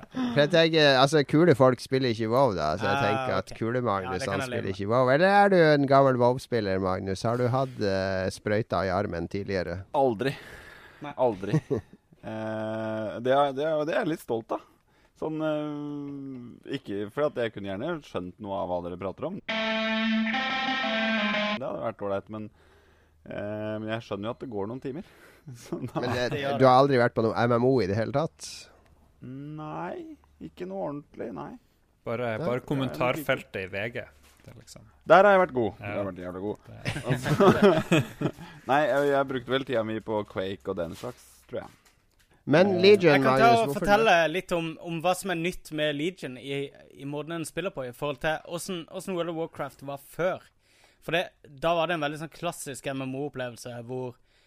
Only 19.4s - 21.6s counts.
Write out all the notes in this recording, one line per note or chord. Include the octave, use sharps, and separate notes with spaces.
A3
C4
C4
C4
A3
G#3
G#3